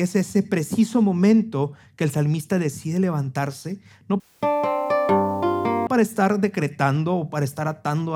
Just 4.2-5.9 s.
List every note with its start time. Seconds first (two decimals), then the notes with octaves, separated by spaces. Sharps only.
4.43 D4
4.63 C4
4.90 D5
5.09 G2
5.42 F4
5.65 A#3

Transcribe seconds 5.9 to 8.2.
para estar decretando o para estar atando